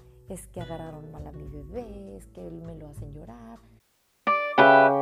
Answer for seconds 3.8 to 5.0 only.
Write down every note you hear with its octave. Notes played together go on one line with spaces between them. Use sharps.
D5 D6
C#3 G4 B4 E5 G5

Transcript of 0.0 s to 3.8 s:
es que agarraron mal a mi bebé, es que me lo hacen llorar.